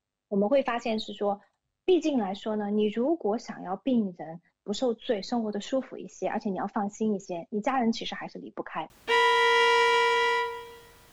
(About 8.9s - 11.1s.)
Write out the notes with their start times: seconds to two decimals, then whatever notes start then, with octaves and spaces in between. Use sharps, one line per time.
9.08 A#4 B5